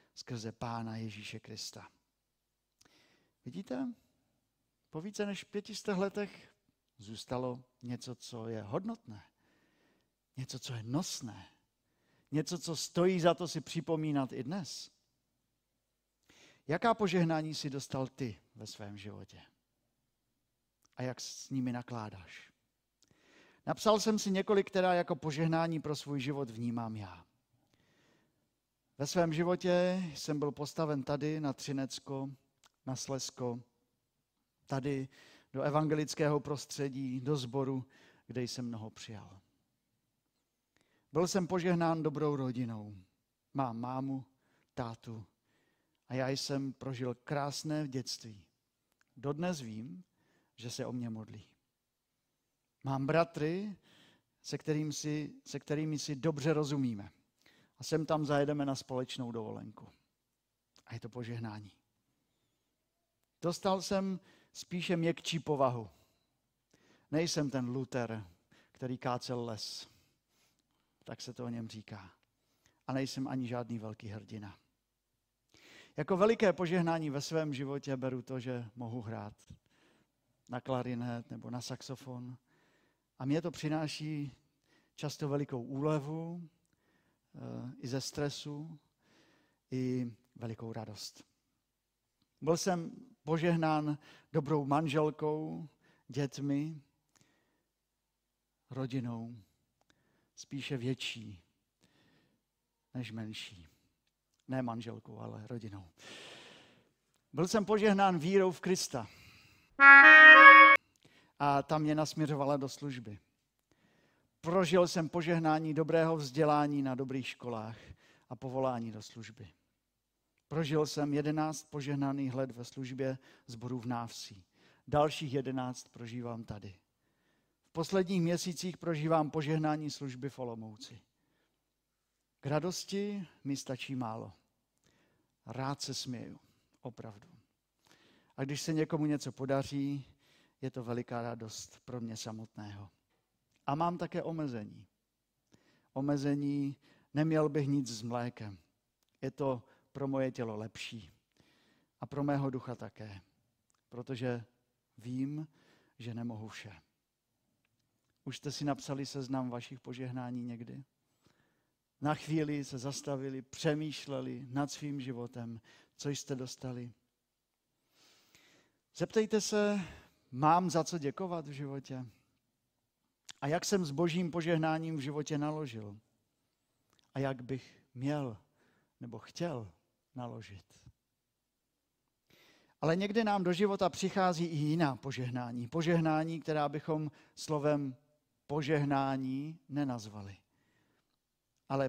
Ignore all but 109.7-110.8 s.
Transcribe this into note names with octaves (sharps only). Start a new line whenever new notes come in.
C#4
D#4
C#5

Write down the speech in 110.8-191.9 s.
a tam mě nasměřovala do služby. Prožil jsem požehnání dobrého vzdělání na dobrých školách a povolání do služby. Prožil jsem jedenáct požehnaných let ve službě zboru v Návsí. Dalších jedenáct prožívám tady. V posledních měsících prožívám požehnání služby v Olomouci. K radosti mi stačí málo. Rád se směju, opravdu. A když se někomu něco podaří, je to veliká radost pro mě samotného. A mám také omezení. Omezení, neměl bych nic s mlékem. Je to pro moje tělo lepší. A pro mého ducha také. Protože vím, že nemohu vše. Už jste si napsali seznam vašich požehnání někdy? Na chvíli se zastavili, přemýšleli nad svým životem, co jste dostali. Zeptejte se, mám za co děkovat v životě? A jak jsem s božím požehnáním v životě naložil? A jak bych měl nebo chtěl naložit? Ale někdy nám do života přichází i jiná požehnání. Požehnání, která bychom slovem požehnání nenazvali. Ale